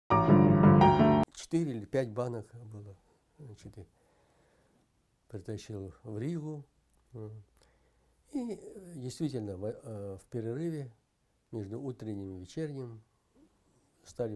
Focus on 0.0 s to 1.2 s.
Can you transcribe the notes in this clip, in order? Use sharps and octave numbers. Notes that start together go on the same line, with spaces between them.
A1 A#5 D6
G2 D3 F3
A1
G2 D3 F3
D2 G5 A#5
D3 A3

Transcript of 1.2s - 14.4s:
четыре или пять банок было. Значит, притащил в Ригу. И действительно, в, э, в перерыве между утренним и вечерним стали